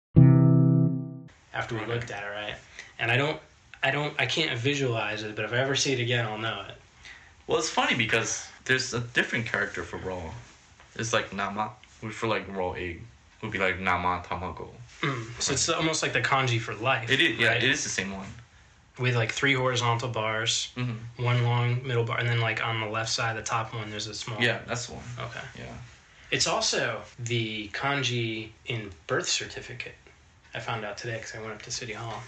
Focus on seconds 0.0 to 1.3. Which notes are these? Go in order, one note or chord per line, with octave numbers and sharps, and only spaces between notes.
C3 E3